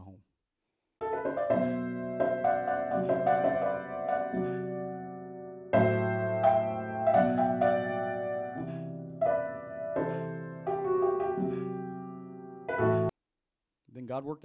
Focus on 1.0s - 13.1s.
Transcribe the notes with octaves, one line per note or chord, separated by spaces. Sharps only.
A4
B4
C5
D5
B2 F#3 C5 E5
C5 E5
D5 F#5
D5 F#5
C3 F#3 D5 F#5
C5 E5
D5 F#5
C5 E5
B4 D5
D5 F#5
C3 F#3
A2 F#3 C5 E5
E5 G5
E5
B2 F#3 D5 F#5
E5 G5
D5 F#5
C3 E3
E5
B4 D5
C3 E3 A4 C5
G4
F#4
G4
G4
C3 F#3
B4
A2 E3 F#4 A4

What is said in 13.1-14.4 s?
Then God worked